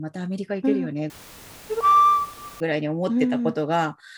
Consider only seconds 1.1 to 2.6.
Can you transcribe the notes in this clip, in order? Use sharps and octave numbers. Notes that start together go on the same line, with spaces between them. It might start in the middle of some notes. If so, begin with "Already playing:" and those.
A4
A#4
D6